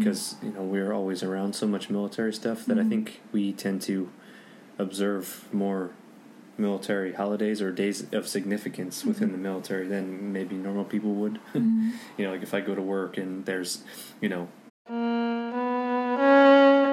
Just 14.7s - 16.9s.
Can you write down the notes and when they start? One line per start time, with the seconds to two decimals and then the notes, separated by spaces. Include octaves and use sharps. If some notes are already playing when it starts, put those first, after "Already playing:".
14.90 A#3
15.54 B3
16.19 C#4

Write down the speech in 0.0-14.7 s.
because you know we're always around so much military stuff that Mm-hmm. I think we tend to observe more military holidays or days of significance within Mm-hmm. the military than maybe normal people would. you know, like if I go to work and there's you know